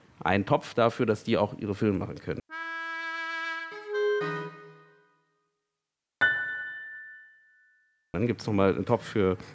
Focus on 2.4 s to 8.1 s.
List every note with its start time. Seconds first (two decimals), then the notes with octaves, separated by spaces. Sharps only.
2.52 E4
3.71 G#4
3.94 C5
4.21 D#3 D4 B4 D#5
6.21 F#6 A6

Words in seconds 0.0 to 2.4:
einen Topf dafür, dass die auch ihre Filme machen können.